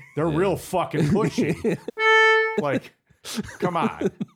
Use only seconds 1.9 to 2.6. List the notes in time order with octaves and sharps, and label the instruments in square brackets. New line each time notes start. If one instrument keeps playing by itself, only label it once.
[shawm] A4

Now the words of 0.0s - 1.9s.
They're real fucking pushy.